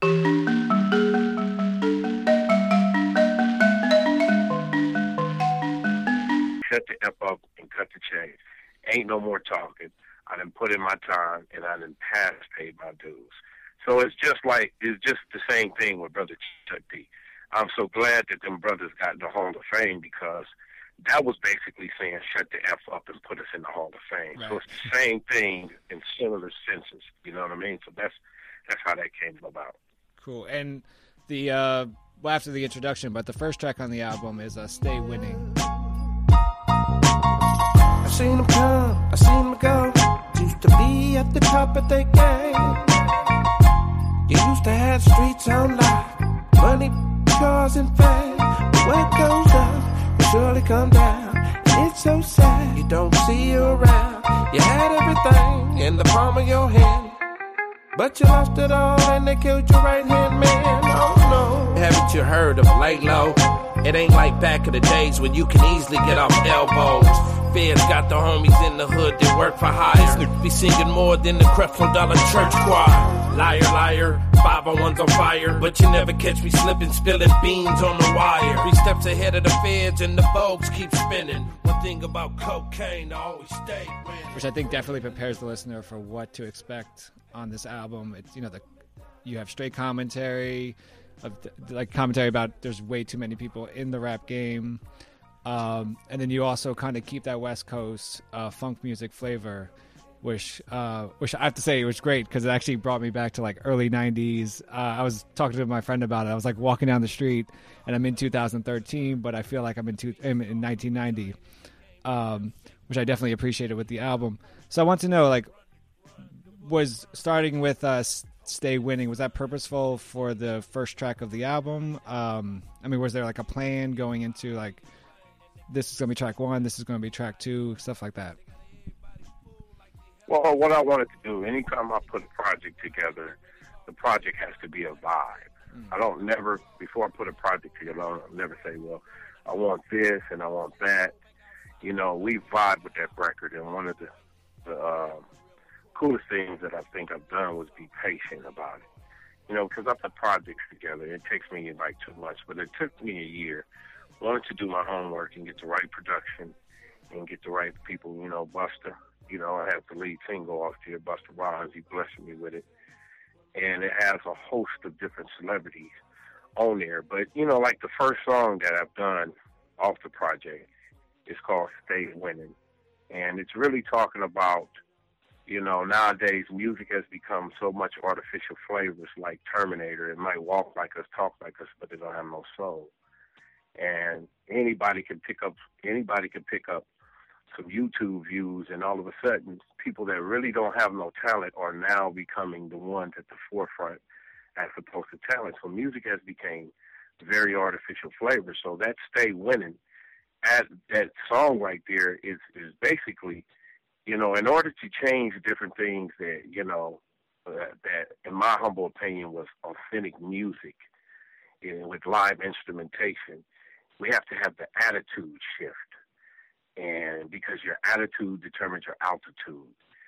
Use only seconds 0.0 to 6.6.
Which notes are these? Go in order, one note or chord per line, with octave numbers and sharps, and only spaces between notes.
E3 G4
D4
A#3
G3
A#3 G#4
A#3
G3
G3
D4 A4
A#3
A#3 D#5
G3 E5
G3 F5
D4
A#3 D#5
A#3
G#3 E5
B3
D#5
D4
E5
G#3
D#3
D4
G#3
D#3
D#3 F#5
D4
G#3
B3
D4